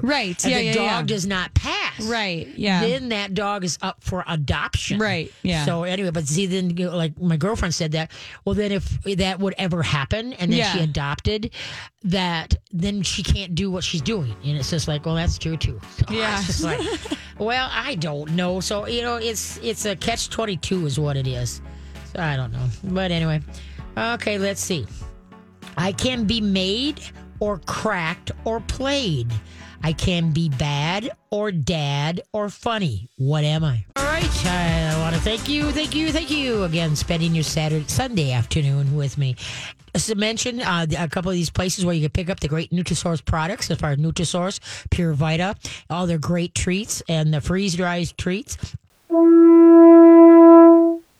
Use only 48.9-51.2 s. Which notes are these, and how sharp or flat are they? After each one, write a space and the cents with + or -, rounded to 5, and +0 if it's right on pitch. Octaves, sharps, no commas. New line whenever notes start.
E4 +20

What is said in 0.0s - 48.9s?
Right, If yeah, the yeah, dog yeah. does not pass. Right, yeah. Then that dog is up for adoption. Right, yeah. So anyway, but see, then you know, like my girlfriend said that. Well, then if that would ever happen, and then she adopted, that then she can't do what she's doing, and it's just like, well, that's true too. So Yeah. It's just like, well, I don't know. So you know, it's it's a catch twenty two is what it is. So I don't know, but anyway, okay, let's see. I can be made or cracked or played. I can be bad or dad or funny. What am I? All right. I want to thank you, thank you, thank you again, spending your Saturday, Sunday afternoon with me. Just to mention uh, a couple of these places where you can pick up the great Nutrisource products, as far as Nutrisource, Pure Vita, all their great treats and the freeze dried treats.